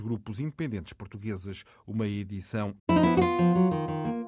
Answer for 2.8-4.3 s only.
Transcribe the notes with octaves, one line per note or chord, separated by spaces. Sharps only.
F3 E4
D#4
B3 E4
F#4
B3 F4
F3
F#3
D#3
D#3
A#3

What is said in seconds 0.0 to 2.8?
grupos independentes portugueses, uma edição